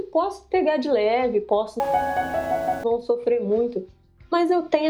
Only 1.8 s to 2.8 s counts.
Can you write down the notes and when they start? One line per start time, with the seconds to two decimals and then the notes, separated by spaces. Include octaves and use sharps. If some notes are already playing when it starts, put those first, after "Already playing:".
Already playing: C#5 G#5
1.94 F#5
2.17 F#5
2.34 E5
2.51 F#5
2.68 F#5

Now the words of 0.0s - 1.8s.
posso pegar de leve, posso